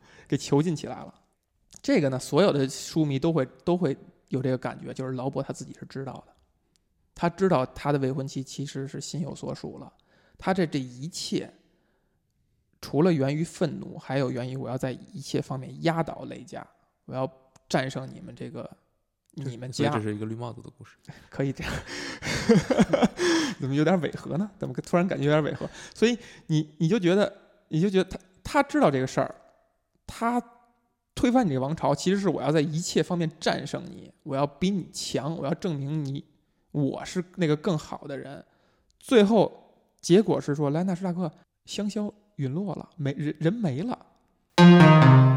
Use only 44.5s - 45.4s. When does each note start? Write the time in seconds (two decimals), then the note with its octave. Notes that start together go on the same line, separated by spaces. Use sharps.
44.58 F3
44.80 D#3
45.02 C3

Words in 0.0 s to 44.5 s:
给囚禁起来了。这个呢，所有的书迷都会都会有这个感觉，就是劳勃他自己是知道的，他知道他的未婚妻其实是心有所属了。他这这一切，除了源于愤怒，还有源于我要在一切方面压倒雷家，我要战胜你们这个你们家。这是一个绿帽子的故事，可以这样？怎么有点违和呢？怎么突然感觉有点违和？所以你你就觉得你就觉得他他知道这个事儿，他。推翻你这个王朝，其实是我要在一切方面战胜你，我要比你强，我要证明你我是那个更好的人。最后结果是说，莱纳施塔克香消陨落了，没人人没了，